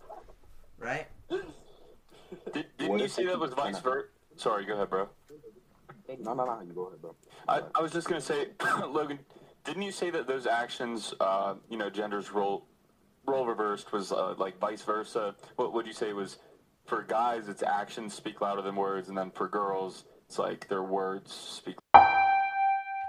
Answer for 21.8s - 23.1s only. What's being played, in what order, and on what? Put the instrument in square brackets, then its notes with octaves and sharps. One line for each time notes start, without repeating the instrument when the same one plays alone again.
[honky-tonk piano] G5